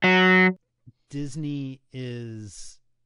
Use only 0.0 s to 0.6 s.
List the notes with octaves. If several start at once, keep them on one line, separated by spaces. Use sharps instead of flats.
F#3